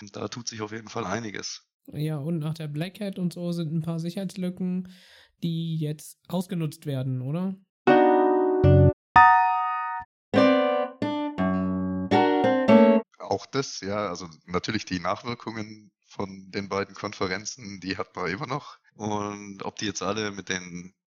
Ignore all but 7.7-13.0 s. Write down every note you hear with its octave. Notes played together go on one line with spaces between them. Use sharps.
B3 D4 D#4 F#4
F#2 C#3 D4
F#5 A#5 D#6 A6
B3 C4 D5
D4
F#2
D4 F#4 A4 A#4
C4
A3 A#3 C#4 C#5